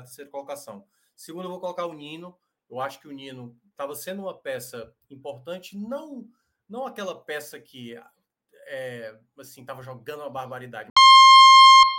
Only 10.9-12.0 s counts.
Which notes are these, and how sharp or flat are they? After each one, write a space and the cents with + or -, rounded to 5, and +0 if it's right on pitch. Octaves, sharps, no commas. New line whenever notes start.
C6 +25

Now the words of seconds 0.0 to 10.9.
terceira colocação. Segundo, eu vou colocar o Nino. Eu acho que o Nino estava sendo uma peça importante, não não aquela peça que é, assim estava jogando uma barbaridade,